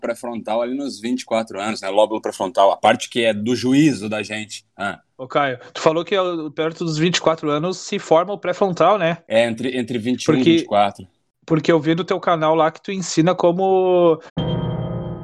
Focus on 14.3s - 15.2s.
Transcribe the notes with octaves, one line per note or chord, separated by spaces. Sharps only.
E1 A#1 D#3 B4 G7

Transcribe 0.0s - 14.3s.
pré-frontal ali nos 24 anos, né? Lóbulo pré-frontal, a parte que é do juízo da gente. Ah, Ô Caio, tu falou que ao- perto dos 24 anos se forma o pré-frontal, né? é entre, entre 21 Porque- e 24. Porque eu vi no teu canal lá que tu ensina como